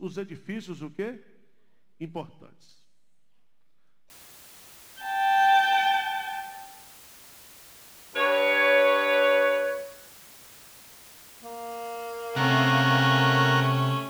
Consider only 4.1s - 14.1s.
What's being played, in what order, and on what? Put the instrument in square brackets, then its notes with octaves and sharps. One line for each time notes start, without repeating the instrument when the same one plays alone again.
[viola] G5 A5
[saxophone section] G2 B4 C#5
[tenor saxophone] A#3
[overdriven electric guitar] C3 [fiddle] A3 C#4 [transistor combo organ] A#4 F#5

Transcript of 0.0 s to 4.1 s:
os edifícios, o que? Importantes.